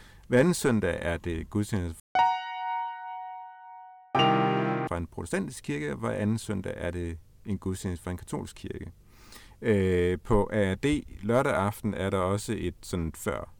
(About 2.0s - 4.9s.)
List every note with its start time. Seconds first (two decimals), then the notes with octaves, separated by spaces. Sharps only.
2.15 F#5 A#5
4.15 C3 D#3 G3 E4 F4 G5 F7